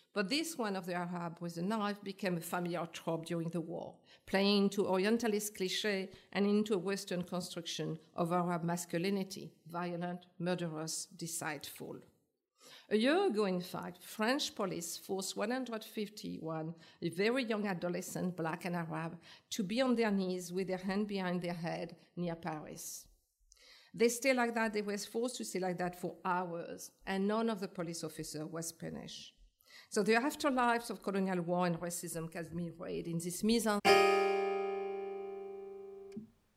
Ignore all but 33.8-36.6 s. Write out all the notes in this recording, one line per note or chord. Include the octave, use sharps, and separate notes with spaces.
G3 F4 G#4 D#5